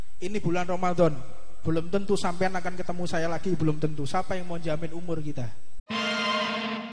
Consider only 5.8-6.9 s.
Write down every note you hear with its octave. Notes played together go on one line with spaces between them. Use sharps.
A3 A#3 D#5 C6 F6